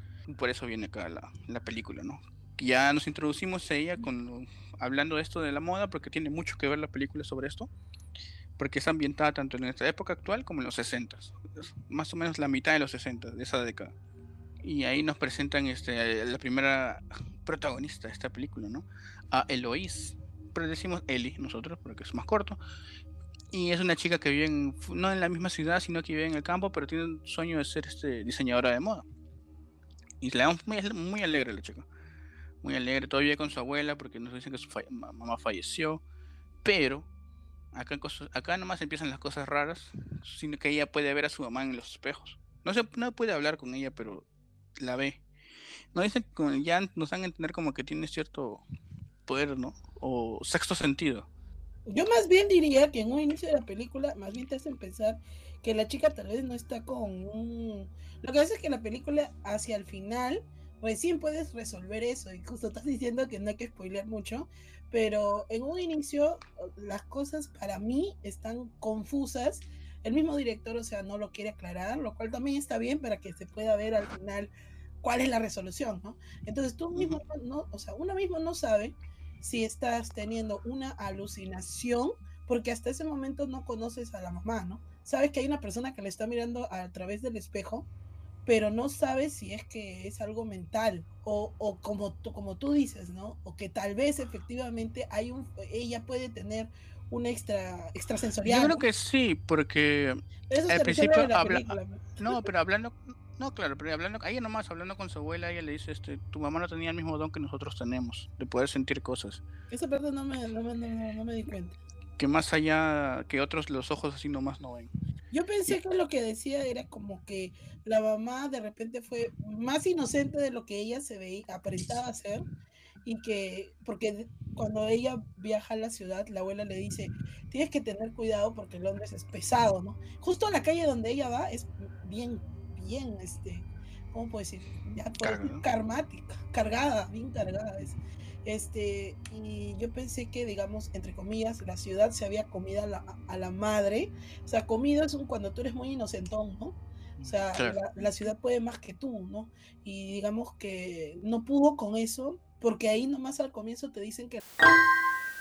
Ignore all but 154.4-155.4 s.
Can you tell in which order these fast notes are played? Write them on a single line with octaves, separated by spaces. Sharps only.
A#6 G6 C6 B6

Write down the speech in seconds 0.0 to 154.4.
Por eso viene acá la, la película, ¿no? Ya nos introducimos a ella con, hablando de esto de la moda, porque tiene mucho que ver la película sobre esto porque es ambientada tanto en nuestra época actual como en los 60, más o menos la mitad de los 60, de esa década. Y ahí nos presentan este, la primera protagonista de esta película, ¿no? A Eloise, pero decimos Ellie nosotros porque es más corto. Y es una chica que vive no en la misma ciudad, sino que vive en el campo, pero tiene un sueño de ser este, diseñadora de moda. Y le damos muy, muy alegre la chica. Muy alegre, todavía con su abuela, porque nos dicen que su mamá falleció. Pero Acá, acá nomás empiezan las cosas raras, sino que ella puede ver a su mamá en los espejos. No se no puede hablar con ella, pero la ve. No dicen ya nos dan a entender como que tiene cierto poder, ¿no? O sexto sentido. Yo más bien diría que en un inicio de la película, más bien te hacen pensar que la chica tal vez no está con un... Lo que hace es que la película hacia el final recién puedes resolver eso. Y justo estás diciendo que no hay que spoilear mucho, pero en un inicio las cosas para mí están confusas. El mismo director, o sea, no lo quiere aclarar, lo cual también está bien para que se pueda ver al final cuál es la resolución, ¿no? Entonces tú mismo, no, o sea, uno mismo no sabe si estás teniendo una alucinación, porque hasta ese momento no conoces a la mamá, ¿no? Sabes que hay una persona que le está mirando a través del espejo, pero no sabes si es que es algo mental o, o como, tú, como tú dices, ¿no? O que tal vez efectivamente hay un, ella puede tener un extra extrasensorial. Yo creo que sí, porque al principio habla, no, pero hablando, no, claro, pero hablando, ella nomás hablando con su abuela, ella le dice, este, tu mamá no tenía el mismo don que nosotros tenemos, de poder sentir cosas. Esa parte no me, no me, no, me di cuenta. Que más allá, que otros los ojos así nomás no ven. Yo pensé que lo que decía era como que la mamá de repente fue más inocente de lo que ella se veía, aparentaba ser, y que, porque cuando ella viaja a la ciudad, la abuela le dice, tienes que tener cuidado porque Londres es pesado, ¿no? Justo la calle donde ella va es bien, bien, este, ¿cómo puedo decir? Ya karmática, cargada, bien cargada. Es. Este, y yo pensé que, digamos, entre comillas, la ciudad se había comido a la, a la madre. O sea, comido es un, cuando tú eres muy inocentón, ¿no? O sea, la, ciudad puede más que tú, ¿no? Y digamos que no pudo con eso, porque ahí nomás al comienzo te dicen que